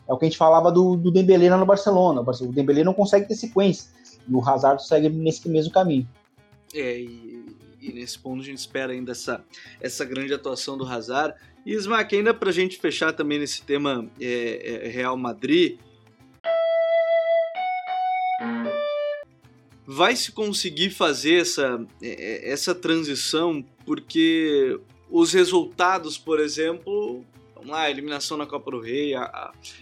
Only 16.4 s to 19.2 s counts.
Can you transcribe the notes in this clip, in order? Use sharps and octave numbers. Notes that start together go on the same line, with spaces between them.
E5
F#5
F#5
A#2
D5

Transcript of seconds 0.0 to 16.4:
É o que a gente falava do, do Dembélé no Barcelona. O Dembélé não consegue ter sequência. E o Hazard segue nesse mesmo caminho. É, e e nesse ponto a gente espera ainda essa, essa grande atuação do Hazard. E Smack, ainda para a gente fechar também nesse tema é, é, Real Madrid,